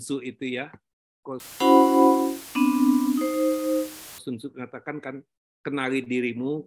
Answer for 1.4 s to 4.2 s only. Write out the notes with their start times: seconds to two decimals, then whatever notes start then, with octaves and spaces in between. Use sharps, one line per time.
1.60 C#4 E4 F#4 C5 F#5 B5
2.55 B3 C4 D4
3.17 D#4 C5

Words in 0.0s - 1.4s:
Tzu itu ya, kalau